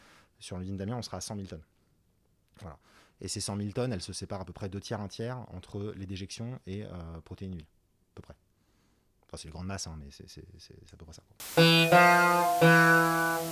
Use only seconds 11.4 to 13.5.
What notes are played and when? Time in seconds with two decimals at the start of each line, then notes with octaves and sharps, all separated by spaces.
11.57 E3
11.92 F3
12.61 E3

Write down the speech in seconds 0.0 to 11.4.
Sur l'usine d'Amiens, on sera à 100 000 tonnes. Voilà. Et ces 100 000 tonnes, elles se séparent à peu près deux tiers, un tiers entre les déjections et protéines huile, à peu près. Enfin, c'est une grande masse, hein, mais c'est à peu près ça.